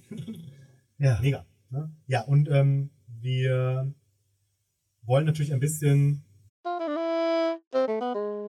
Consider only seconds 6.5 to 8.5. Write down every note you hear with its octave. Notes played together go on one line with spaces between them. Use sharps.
F4
E4
D4
E4
C4
A3
B3
G#3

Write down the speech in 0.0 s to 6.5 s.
sehen. Ja, Mega. Ja, und ähm, wir wollen natürlich ein bisschen